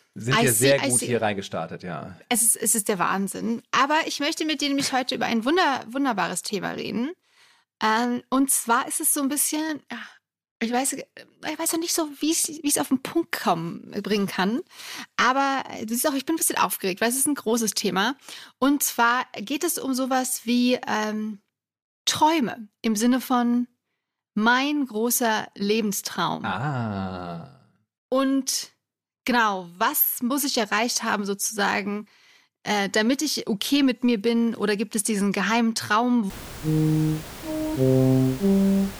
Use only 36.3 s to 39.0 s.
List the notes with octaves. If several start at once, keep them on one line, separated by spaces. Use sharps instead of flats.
D#3
D#4
C3
G3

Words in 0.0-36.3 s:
Sind I wir see, sehr I gut see. hier reingestartet, ja. Es ist, es ist der Wahnsinn. Aber ich möchte mit dir nämlich heute über ein wunder, wunderbares Thema reden. Ähm, und zwar ist es so ein bisschen, ich weiß, ich weiß noch nicht so, wie ich wie ich es auf den Punkt kommen, bringen kann. Aber äh, du siehst auch, ich bin ein bisschen aufgeregt, weil es ist ein großes Thema. Und zwar geht es um sowas wie ähm, Träume im Sinne von mein großer Lebenstraum. Ah. Und genau, was muss ich erreicht haben sozusagen, äh, damit ich okay mit mir bin? Oder gibt es diesen geheimen Traum?